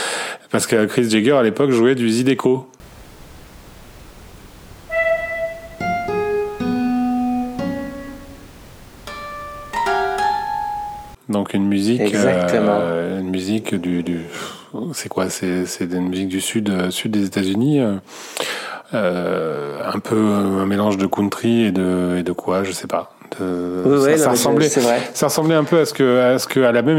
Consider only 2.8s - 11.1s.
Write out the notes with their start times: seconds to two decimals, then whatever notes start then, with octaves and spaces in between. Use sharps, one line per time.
4.90 E5
5.16 E5
5.80 F5
6.08 G#4
6.60 B3
7.59 C#4
9.07 D5
9.73 A#5 B5
9.86 G4 F5 F#5 G#5
10.18 G#5 A5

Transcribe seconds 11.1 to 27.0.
Donc une musique, euh, une musique du, du c'est quoi? C'est c'est une musique du sud sud des États-Unis, euh, euh, un peu un mélange de country et de et de quoi, je sais pas. ça, ressemblait, ça ressemblait un peu à ce que, à ce que à la même